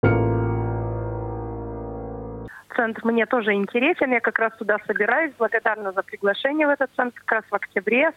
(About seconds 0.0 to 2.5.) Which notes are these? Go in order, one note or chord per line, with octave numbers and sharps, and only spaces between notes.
A1 A#3 F4 A4 F6 C#7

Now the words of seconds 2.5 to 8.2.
центр мне тоже интересен. Я как раз туда собираюсь. Благодарна за приглашение в этот центр. Как раз в октябре